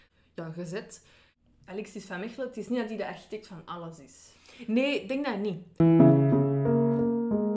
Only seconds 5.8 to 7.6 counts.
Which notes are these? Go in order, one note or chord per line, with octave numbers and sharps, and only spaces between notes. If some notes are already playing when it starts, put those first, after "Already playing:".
Already playing: E3
C#3 E5
C#3
A#3
A#3
G#3